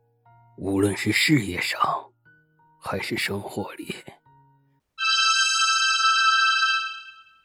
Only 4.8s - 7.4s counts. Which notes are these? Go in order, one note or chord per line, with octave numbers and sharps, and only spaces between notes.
E6 G6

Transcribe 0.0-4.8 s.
无论是事业上，还是生活里，